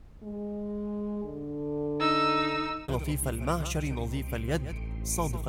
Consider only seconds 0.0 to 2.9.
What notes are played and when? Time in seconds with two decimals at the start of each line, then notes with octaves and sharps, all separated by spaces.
0.23 G#3
1.24 D3
2.00 D#4 E6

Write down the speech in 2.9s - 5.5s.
لطيف المعشر نظيف اليد صادق